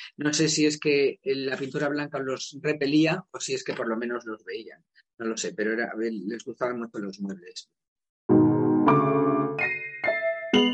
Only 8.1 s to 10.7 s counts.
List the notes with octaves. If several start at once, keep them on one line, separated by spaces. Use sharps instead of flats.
G#2 B2 D#3
D2 C#3 C#6 D6
A#6 C7 D#7
E5 A6 C7
G#3 B3 C7 F7 F#7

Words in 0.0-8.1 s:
No sé si es que la pintura blanca los repelía o si es que por lo menos los veían. No lo sé, pero les gustaban mucho los muebles